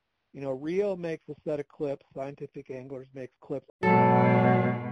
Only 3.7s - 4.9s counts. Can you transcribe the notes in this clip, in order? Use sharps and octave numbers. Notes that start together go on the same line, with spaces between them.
G#2 B2 F#3 A4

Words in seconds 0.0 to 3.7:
You know, Rio makes a set of clips. Scientific Anglers makes clips.